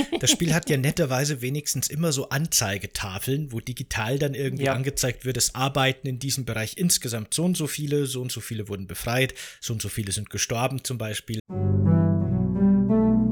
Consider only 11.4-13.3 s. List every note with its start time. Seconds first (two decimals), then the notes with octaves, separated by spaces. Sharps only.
11.50 G1 G2 F#3
11.85 E3
12.20 B1 B2 F#3
12.55 G3
12.89 B1 B2 A3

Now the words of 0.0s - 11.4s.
Das Spiel hat ja netterweise wenigstens immer so Anzeigetafeln, wo digital dann irgendwie ja. angezeigt wird, das Arbeiten in diesem Bereich insgesamt so und so viele, so und so viele wurden befreit, so und so viele sind gestorben zum Beispiel.